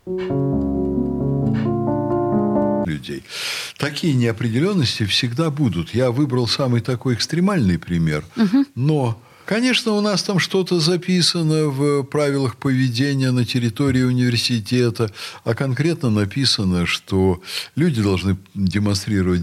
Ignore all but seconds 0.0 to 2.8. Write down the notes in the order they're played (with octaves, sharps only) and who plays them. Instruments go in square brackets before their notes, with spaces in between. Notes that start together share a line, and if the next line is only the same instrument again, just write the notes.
[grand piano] F#3
C#3
C#2
F#3
B3
C#3
A2
F4
D4
F4
G#3
D4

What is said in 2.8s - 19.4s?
людей. Такие неопределенности всегда будут. Я выбрал самый такой экстремальный пример. Но, конечно, у нас там что-то записано в правилах поведения на территории университета. А конкретно написано, что люди должны демонстрировать